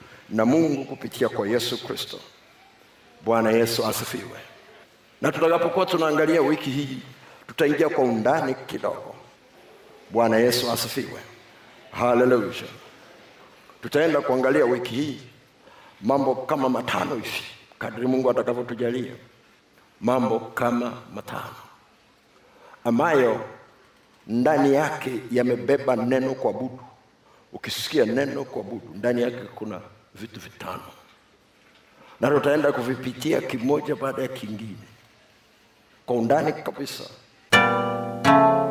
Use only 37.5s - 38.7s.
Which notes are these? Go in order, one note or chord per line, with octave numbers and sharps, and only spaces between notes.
A#2 G3 B3 D5
C#3 F3 A3